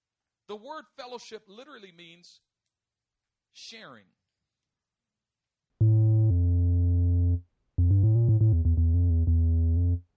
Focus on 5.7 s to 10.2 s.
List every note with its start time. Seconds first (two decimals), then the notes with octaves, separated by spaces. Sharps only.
5.81 A2
6.30 F2
7.78 F2
7.91 G2
8.03 A2
8.15 A#2
8.29 A2
8.41 A2
8.53 E2
8.65 E2
8.77 E2
8.94 F2
9.10 E2
9.27 E2
9.76 F2